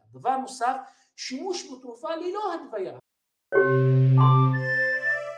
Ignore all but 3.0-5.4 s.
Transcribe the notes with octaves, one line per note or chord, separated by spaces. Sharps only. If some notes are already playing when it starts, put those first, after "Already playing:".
C3 G4 C#5
A5 C6 D6
C5 A6
D5 E5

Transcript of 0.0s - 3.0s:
דבר נוסף, שימוש בתרופה ללא התוויה.